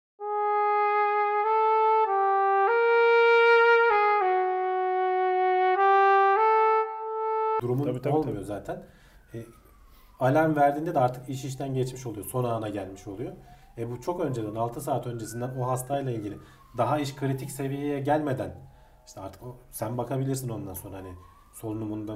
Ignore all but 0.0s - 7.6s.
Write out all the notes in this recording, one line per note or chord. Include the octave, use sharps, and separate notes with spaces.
G#4
A4
G4
A#4
G#4
F#4
G4
A4
A4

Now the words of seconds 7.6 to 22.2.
durumun Tabii, tabii, olmuyor tabii. zaten. Ee, alarm verdiğinde de artık iş işten geçmiş oluyor. Son ana gelmiş oluyor. E bu çok önceden 6 saat öncesinden o hastayla ilgili daha iş kritik seviyeye gelmeden işte artık o, sen bakabilirsin ondan sonra hani solunumunda